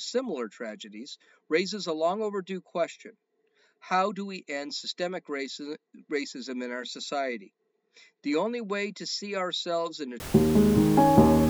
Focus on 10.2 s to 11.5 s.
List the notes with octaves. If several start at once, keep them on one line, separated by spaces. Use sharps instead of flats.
D#2
G#3
D#3
C#4 G#5
D#2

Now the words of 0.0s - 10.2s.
similar tragedies, raises a long overdue question. How do we end systemic racism in our society? The only way to see ourselves in a